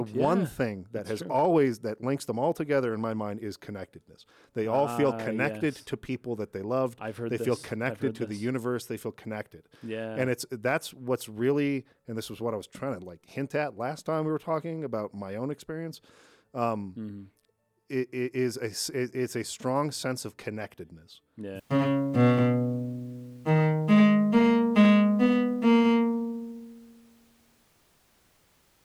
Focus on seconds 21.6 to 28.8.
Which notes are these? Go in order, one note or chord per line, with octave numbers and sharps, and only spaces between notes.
C#3
B2
D#3
G#3
A#3
G#3
B3
A#3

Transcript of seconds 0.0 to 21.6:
The one thing that has true. always that links them all together in my mind is connectedness. They all feel Ah, connected yes. to people that they loved. I've heard They feel this. I've connected to the universe. They feel connected. Yeah. and it's that's what's really and this was what I was trying to like hint at last time we were talking about my own experience. Um, Mm-hmm. it, it is a it- it's a strong sense of connectedness Yeah.